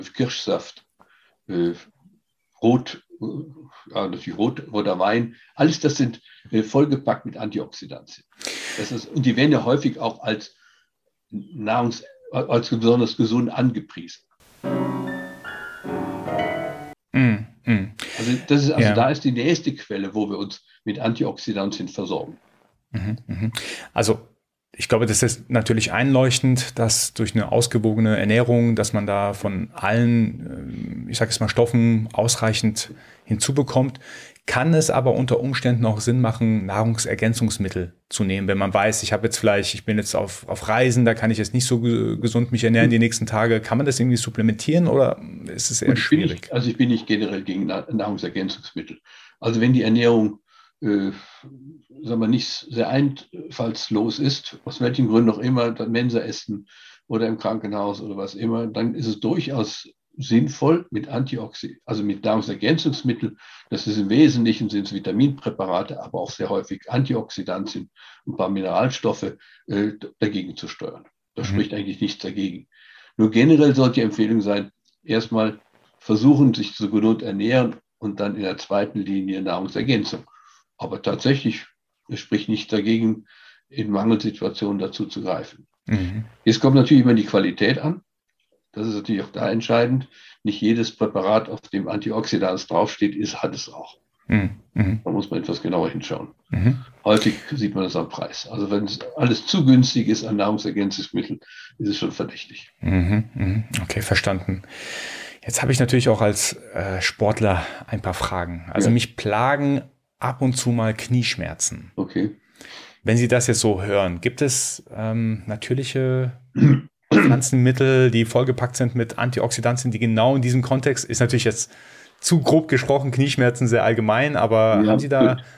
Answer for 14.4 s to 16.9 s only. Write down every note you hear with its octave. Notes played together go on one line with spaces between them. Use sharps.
C3 F#3 G3 C#4 D#4
A6
F6 F#6 G#6
E2 G#2 C#3 F#3
F#1 G#2 E3 B4 D#5 F5
D3 E4 F#5 B6 C#7 F#7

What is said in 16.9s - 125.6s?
Mm, mm. Also, das ist, also ja. da ist die nächste Quelle, wo wir uns mit Antioxidantien versorgen. Mhm, mhm. Also ich glaube, das ist natürlich einleuchtend, dass durch eine ausgewogene Ernährung, dass man da von allen, äh, ich sage es mal, Stoffen ausreichend hinzubekommt. Kann es aber unter Umständen auch Sinn machen, Nahrungsergänzungsmittel zu nehmen, wenn man weiß, ich habe jetzt vielleicht, ich bin jetzt auf, auf Reisen, da kann ich jetzt nicht so gesund mich ernähren die nächsten Tage. Kann man das irgendwie supplementieren oder ist es eher schwierig? Ich, also ich bin nicht generell gegen Nahrungsergänzungsmittel. Also wenn die Ernährung äh, sagen wir, nicht sehr einfallslos ist, aus welchen Gründen auch immer, dann Mensa essen oder im Krankenhaus oder was immer, dann ist es durchaus sinnvoll mit Antioxid, also mit Nahrungsergänzungsmitteln. Das ist im Wesentlichen sind es Vitaminpräparate, aber auch sehr häufig Antioxidantien und ein paar Mineralstoffe äh, dagegen zu steuern. Da mhm. spricht eigentlich nichts dagegen. Nur generell sollte die Empfehlung sein, erstmal versuchen, sich zu genug ernähren und dann in der zweiten Linie Nahrungsergänzung. Aber tatsächlich spricht nichts dagegen, in Mangelsituationen dazu zu greifen. Mhm. Jetzt kommt natürlich immer die Qualität an. Das ist natürlich auch da entscheidend. Nicht jedes Präparat, auf dem Antioxidants draufsteht, ist, hat es auch. Mhm. mhm. Da muss man etwas genauer hinschauen. Mhm. Häufig sieht man das am Preis. Also wenn es alles zu günstig ist an Nahrungsergänzungsmitteln, ist es schon verdächtig. Mhm. mhm. Okay, verstanden. Jetzt habe ich natürlich auch als äh, Sportler ein paar Fragen. Also ja. mich plagen ab und zu mal Knieschmerzen. Okay. Wenn Sie das jetzt so hören, gibt es ähm, natürliche Pflanzenmittel, die vollgepackt sind mit Antioxidantien, die genau in diesem Kontext, ist natürlich jetzt zu grob gesprochen, Knieschmerzen sehr allgemein, aber ja, haben Sie da ein